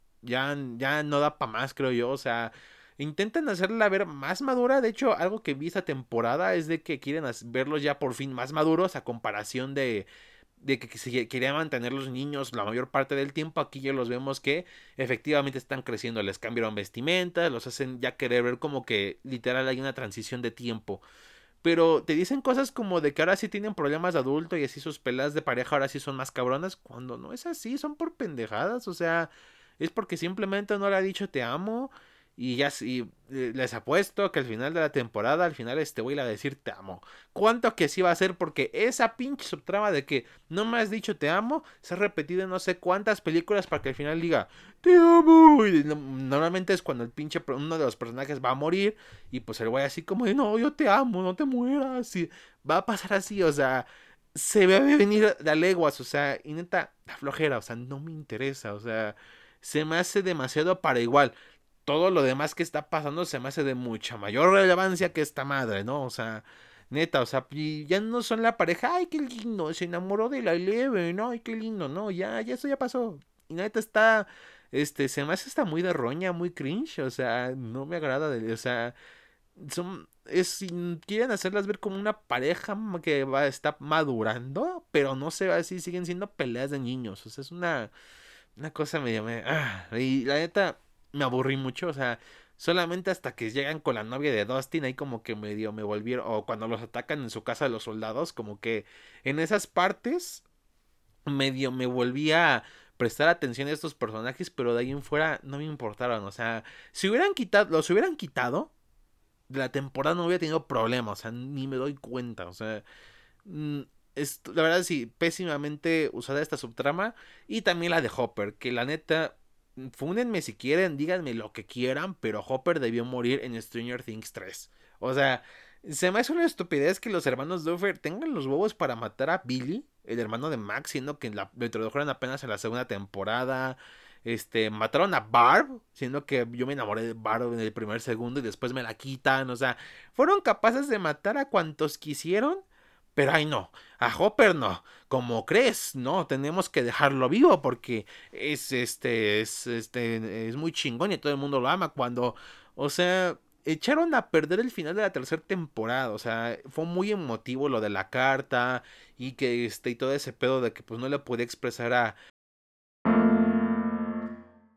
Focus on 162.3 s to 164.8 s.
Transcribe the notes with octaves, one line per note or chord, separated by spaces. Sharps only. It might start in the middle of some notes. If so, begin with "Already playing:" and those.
F2 A3 A#3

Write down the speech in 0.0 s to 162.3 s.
ya, ya no da para más, creo yo, o sea intentan hacerla ver más madura. De hecho, algo que vi esta temporada es de que quieren verlos ya por fin más maduros a comparación de de que se quería mantener los niños la mayor parte del tiempo, aquí ya los vemos que efectivamente están creciendo, les cambiaron vestimenta, los hacen ya querer ver como que literal hay una transición de tiempo. Pero te dicen cosas como de que ahora sí tienen problemas de adulto y así sus peleas de pareja ahora sí son más cabronas, cuando no es así, son por pendejadas, o sea, es porque simplemente no le ha dicho te amo y ya sí, eh, les apuesto que al final de la temporada, al final este voy a decir te amo. ¿Cuánto que sí va a ser? Porque esa pinche subtrama de que no me has dicho te amo se ha repetido en no sé cuántas películas para que al final diga te amo. Y normalmente es cuando el pinche uno de los personajes va a morir y pues el güey así como no, yo te amo, no te mueras. Y va a pasar así, o sea, se ve venir de leguas, o sea, y neta, la flojera, o sea, no me interesa, o sea, se me hace demasiado para igual todo lo demás que está pasando se me hace de mucha mayor relevancia que esta madre, ¿no? O sea, neta, o sea, ya no son la pareja, ay, qué lindo, se enamoró de la Eleven, ¿no? Ay, qué lindo, no, ya, ya eso ya pasó. Y neta está, este, se me hace está muy de roña, muy cringe, o sea, no me agrada, de, o sea, son, es, quieren hacerlas ver como una pareja que va, está madurando, pero no se va así, siguen siendo peleas de niños, o sea, es una, una cosa medio, me, ah, y la neta me aburrí mucho, o sea, solamente hasta que llegan con la novia de Dustin, ahí como que medio me volvieron, o cuando los atacan en su casa los soldados, como que en esas partes medio me volví a prestar atención a estos personajes, pero de ahí en fuera no me importaron, o sea, si hubieran quitado, los hubieran quitado, de la temporada no hubiera tenido problemas, o sea, ni me doy cuenta, o sea, mm, la verdad sí, pésimamente usada esta subtrama, y también la de Hopper, que la neta fúnenme si quieren, díganme lo que quieran, pero Hopper debió morir en Stranger Things 3. O sea, se me hace una estupidez que los hermanos Duffer tengan los huevos para matar a Billy, el hermano de Max, siendo que la, lo introdujeron apenas en la segunda temporada. Este, mataron a Barb, siendo que yo me enamoré de Barb en el primer segundo y después me la quitan. O sea, fueron capaces de matar a cuantos quisieron pero ay no, a Hopper no. Como crees, no, tenemos que dejarlo vivo porque es este es este es muy chingón y todo el mundo lo ama cuando, o sea, echaron a perder el final de la tercera temporada, o sea, fue muy emotivo lo de la carta y que este y todo ese pedo de que pues no le podía expresar a,